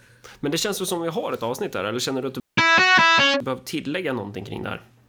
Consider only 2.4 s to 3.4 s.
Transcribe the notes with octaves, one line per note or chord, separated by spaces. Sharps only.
E4
F#4
E4
C#4